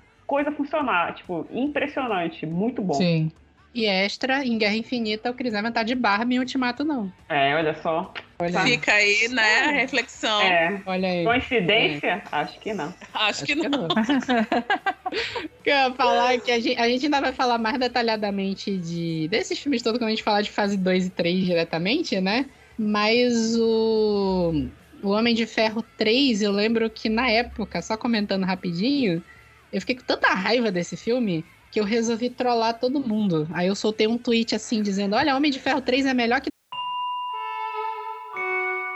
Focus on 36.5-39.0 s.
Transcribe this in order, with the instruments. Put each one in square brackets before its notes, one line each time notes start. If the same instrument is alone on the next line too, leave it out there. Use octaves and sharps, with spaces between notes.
[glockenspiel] B5 F7
[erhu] A4
[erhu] F#4 [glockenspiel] D6 C#7